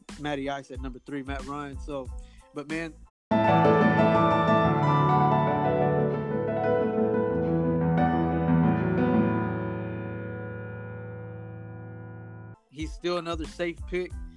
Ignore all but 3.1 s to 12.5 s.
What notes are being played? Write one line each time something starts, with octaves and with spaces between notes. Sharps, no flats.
A2 E5 A5
A5
E3 D5 F#5
A3 A4 D5
A2 A4 D5
A2 E5 A5
E3 A5 D6
A3 A5 D6
A2 E5 A5
D2
D3 B5
A5 D6
F#3
F#5 B5
D2
F#5
D2 E5 A5
D3 D5 F#5
F#3 B4 E5
D2 A4 D5
A3
A3 A4
A2 B4
A2 B4 E5
F#5
A3 B4 E5
A3 B4
A2 A4
A2 B4
E2
E3
B3
E2
E2 D5 F#5
E3
B3
E2
A2
F#3
B3
A2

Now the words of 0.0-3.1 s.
Matty Ice at number three, Matt Ryan. So, but man,